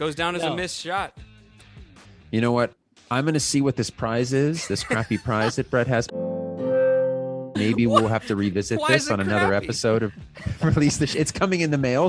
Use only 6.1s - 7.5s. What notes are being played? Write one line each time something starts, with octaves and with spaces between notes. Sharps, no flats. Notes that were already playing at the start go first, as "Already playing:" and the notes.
Already playing: G2 F3 A3 C4
C3 F3 C4 G4